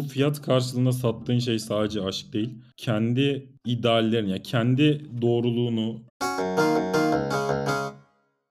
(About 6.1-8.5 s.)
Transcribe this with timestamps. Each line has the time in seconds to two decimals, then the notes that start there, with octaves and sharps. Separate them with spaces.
6.21 C#4 F#4 C#5
6.38 F#2
6.57 D#3 A#3 F4
6.76 F#2
6.94 D#3 A#3 F4
7.12 C#2
7.31 C#3 G#3 C#4
7.49 C#2
7.66 C#3 G#3 C#4